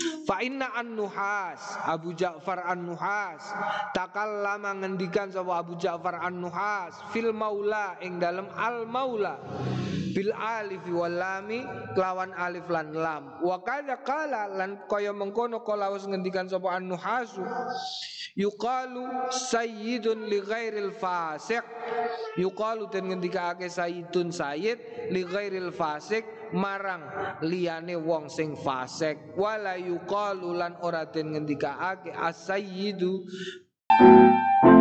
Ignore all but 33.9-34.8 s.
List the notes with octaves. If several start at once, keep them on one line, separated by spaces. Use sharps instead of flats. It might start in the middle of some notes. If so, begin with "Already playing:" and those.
Already playing: G5 A5
A2 F#3 B3
C3 F3 A3 C4